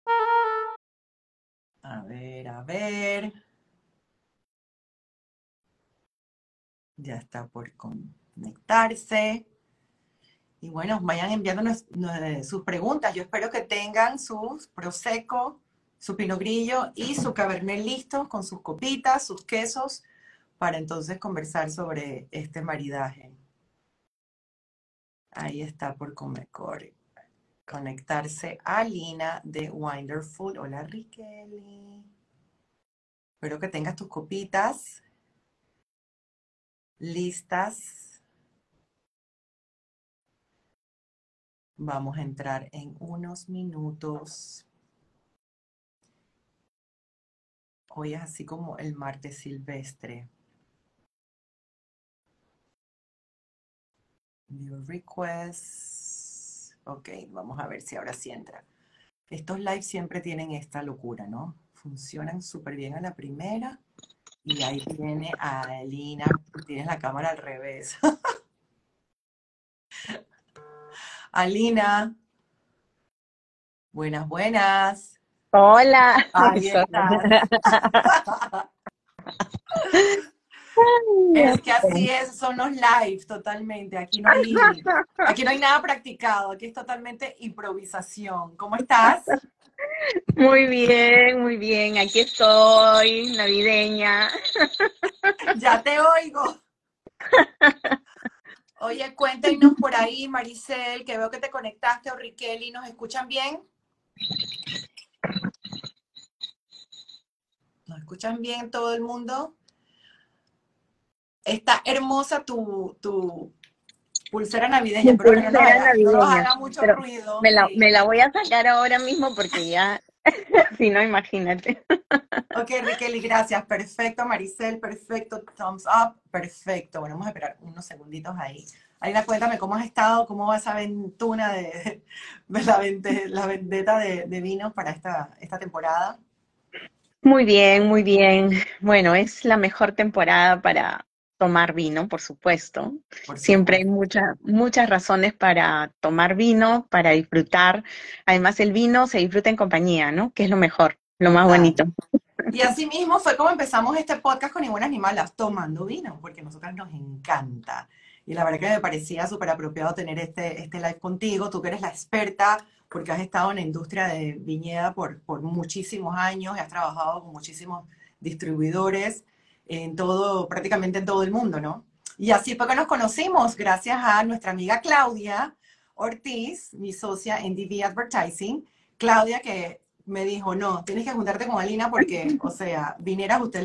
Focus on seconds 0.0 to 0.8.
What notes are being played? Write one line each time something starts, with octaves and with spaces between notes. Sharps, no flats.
A#4
A4
A#4
A4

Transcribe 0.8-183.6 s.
A ver, a ver. Ya está por conectarse. Y bueno, vayan enviando sus preguntas. Yo espero que tengan su prosecco, su pino grillo y su cabernet listo con sus copitas, sus quesos para entonces conversar sobre este maridaje. Ahí está por conectarse a Lina de Wonderful. Hola, Riqueli. Espero que tengas tus copitas listas. Vamos a entrar en unos minutos. Hoy es así como el martes silvestre. New requests. Ok, vamos a ver si ahora sí entra. Estos lives siempre tienen esta locura, ¿no? Funcionan súper bien a la primera. Y ahí viene Alina, tienes la cámara al revés. Alina, buenas, buenas. Hola. Ahí Es que así es, son los live totalmente. Aquí no hay, aquí no hay nada practicado, aquí es totalmente improvisación. ¿Cómo estás? Muy bien, muy bien. Aquí estoy, navideña. Ya te oigo. Oye, cuéntenos por ahí, Maricel, que veo que te conectaste, o Riqueli, ¿nos escuchan bien? ¿Nos escuchan bien todo el mundo? Está hermosa tu, tu pulsera navideña, pero no, no, haga mucho ruido. Me la, me la voy a sacar ahora mismo porque ya, si no, imagínate. Ok, Riqueli, gracias. Perfecto, Maricel, perfecto. Thumbs up, perfecto. Bueno, vamos a esperar unos segunditos ahí. Aina, cuéntame cómo has estado, cómo va esa aventura de, la, la vendetta de, de, vinos para esta, esta temporada. Muy bien, muy bien. Bueno, es la mejor temporada para, tomar vino, por supuesto. Siempre hay muchas muchas razones para tomar vino, para disfrutar. Además, el vino se disfruta en compañía, ¿no? Que es lo mejor, lo más bonito. Y así mismo fue como empezamos este podcast con Ninguna Animalas, tomando vino, porque a nosotras nos encanta. Y la verdad que me parecía súper apropiado tener este, este live contigo, tú que eres la experta, porque has estado en la industria de viñeda por, por muchísimos años y has trabajado con muchísimos distribuidores en todo, prácticamente en todo el mundo, ¿no? Y así fue que nos conocimos, gracias a nuestra amiga Claudia Ortiz, mi socia en DV Advertising. Claudia que me dijo, no, tienes que juntarte con Alina porque, o sea, vinieras ustedes